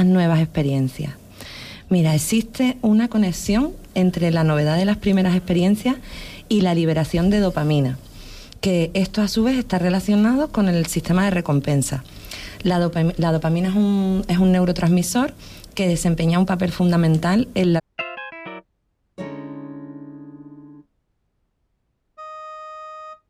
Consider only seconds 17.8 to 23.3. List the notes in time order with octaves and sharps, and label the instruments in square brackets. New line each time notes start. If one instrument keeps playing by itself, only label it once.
[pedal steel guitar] F4 C5 E5 F5
C5 G#5
E4
F#3 E4 A#4 D5
[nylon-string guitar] D3 G#3 C#4 D#4 E4 C#5
[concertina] D#5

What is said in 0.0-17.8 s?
nuevas experiencias. Mira, existe una conexión entre la novedad de las primeras experiencias y la liberación de dopamina, que esto a su vez está relacionado con el sistema de recompensa. La, dopam- la dopamina es un, es un neurotransmisor que desempeña un papel fundamental en la